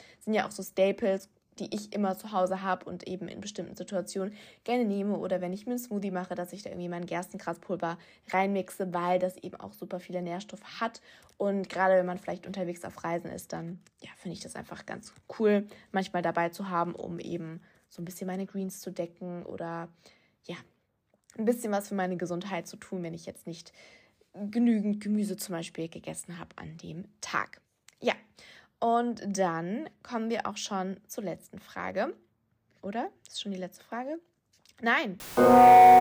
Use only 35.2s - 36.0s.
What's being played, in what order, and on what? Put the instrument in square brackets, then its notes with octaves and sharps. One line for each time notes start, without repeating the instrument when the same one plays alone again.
[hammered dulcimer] B2 A#4 C5 F#5